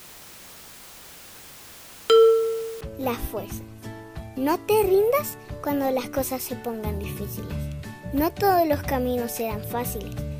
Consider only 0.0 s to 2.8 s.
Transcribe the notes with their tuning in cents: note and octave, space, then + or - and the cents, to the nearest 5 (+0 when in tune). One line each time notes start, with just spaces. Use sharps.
A4 +45 E6 +25